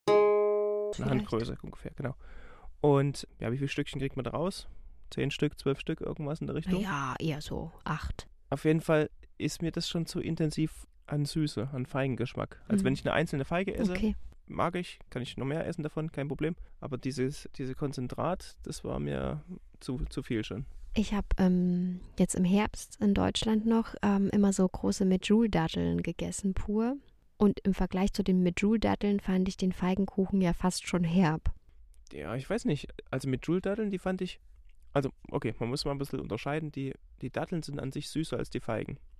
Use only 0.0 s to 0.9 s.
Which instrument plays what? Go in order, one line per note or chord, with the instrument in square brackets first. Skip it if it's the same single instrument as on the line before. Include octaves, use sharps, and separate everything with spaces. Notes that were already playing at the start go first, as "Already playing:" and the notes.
[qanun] G#3